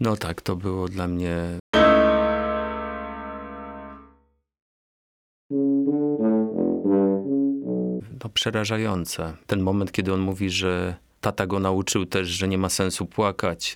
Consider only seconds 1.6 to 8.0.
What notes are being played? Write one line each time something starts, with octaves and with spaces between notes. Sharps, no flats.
C#2 A3 D#4 E4 G7
C#3
D3
A2
F1
G2
C#3
B1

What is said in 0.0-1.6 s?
No tak, to było dla mnie